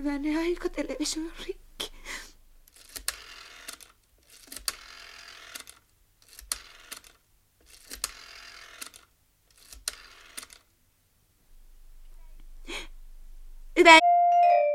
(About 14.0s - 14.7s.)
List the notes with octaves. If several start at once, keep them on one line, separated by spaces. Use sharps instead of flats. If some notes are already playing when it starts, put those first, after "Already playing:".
Already playing: F5
F5
D#5
D5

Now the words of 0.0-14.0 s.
hyvänä aika, televisio rikki. Hyvää